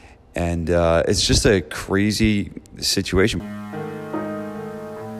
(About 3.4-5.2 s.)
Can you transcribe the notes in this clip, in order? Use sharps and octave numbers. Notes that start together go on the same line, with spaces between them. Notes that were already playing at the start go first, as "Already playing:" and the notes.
Already playing: G#2
D#3 A3
G#2 D#4
D#3 A3
A2